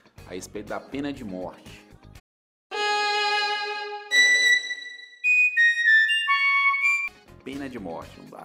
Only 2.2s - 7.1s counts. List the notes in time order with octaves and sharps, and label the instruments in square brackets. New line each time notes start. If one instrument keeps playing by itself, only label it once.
[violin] G#4
B6
[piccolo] D#7
A#6
A6
F7
C#6
D7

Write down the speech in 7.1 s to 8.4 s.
Pena de morte.